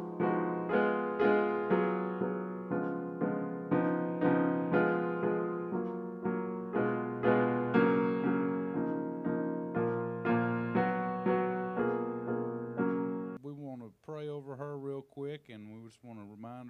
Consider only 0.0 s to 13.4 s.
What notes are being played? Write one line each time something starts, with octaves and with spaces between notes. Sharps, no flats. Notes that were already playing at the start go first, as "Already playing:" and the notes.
Already playing: F3 G#3 B3 D#4 F#4
F3 G#3 B3 D#4 F#4
G#3 B3 F4 G#4
G#3 B3 F4 G#4
F#3 B3 F4 G#4
F#3 B3 F4 G#4
C#3 F3 G#3 B3 F4
C#3 F3 G#3 B3 F4
C#3 F3 B3 D#4
C#3 F3 B3 D#4
F3 G#3 B3 F4 G#4
F3 G#3 B3 F4 G#4
F#3 A#3 F4
F#3 A#3 F4
B2 G#3 B3 F4 G#4
B2 G#3 B3 F4 G#4
C#3 F#3 A#3
C#3 F#3 A#3
C#3 F3 A#3 D#4
C#3 F3 A#3 D#4
A#2 F3 A#3 F4
A#2 F3 A#3 F4
F#3 B3 F#4
F#3 B3 F#4
B2 A#3 F4 G#4
B2 A#3 F4 G#4
C#3 F#3 A#3 C#4